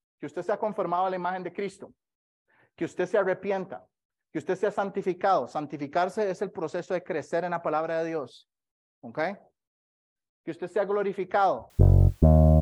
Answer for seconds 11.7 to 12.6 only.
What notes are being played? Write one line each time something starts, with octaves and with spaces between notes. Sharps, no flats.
F#1
D#2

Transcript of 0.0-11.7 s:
que usted sea conformado a la imagen de Cristo, que usted se arrepienta, que usted sea santificado. Santificarse es el proceso de crecer en la palabra de Dios. ¿Ok? que usted sea glorificado.